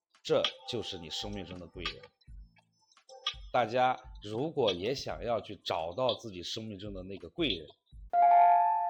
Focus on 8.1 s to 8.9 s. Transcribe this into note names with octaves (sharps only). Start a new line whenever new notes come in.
F5
G#5
A5